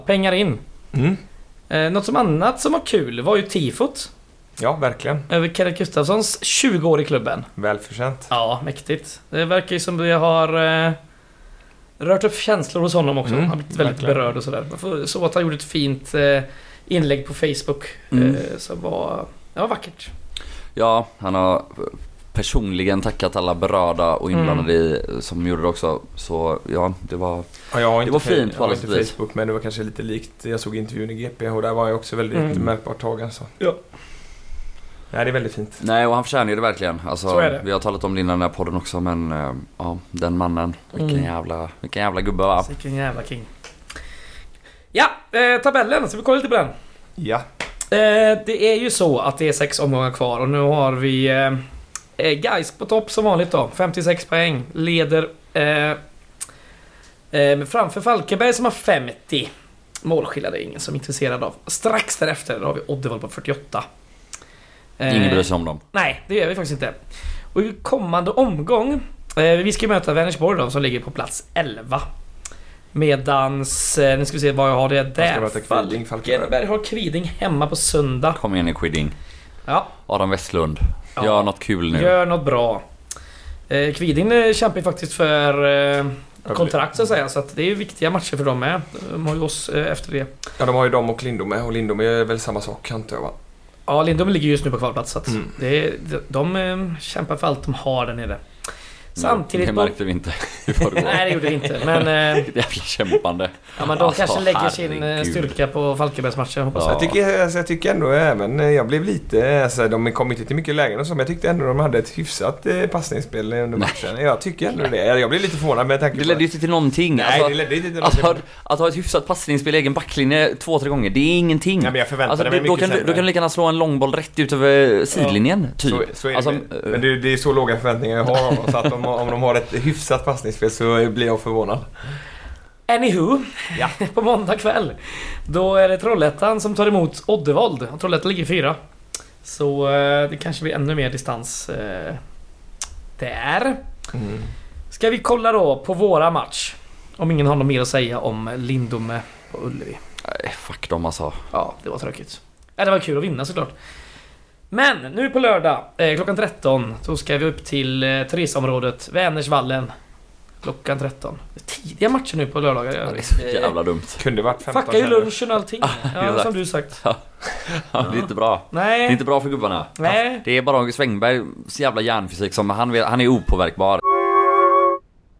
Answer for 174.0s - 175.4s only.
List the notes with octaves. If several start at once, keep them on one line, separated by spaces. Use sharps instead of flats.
F4 G4 C#5 C#6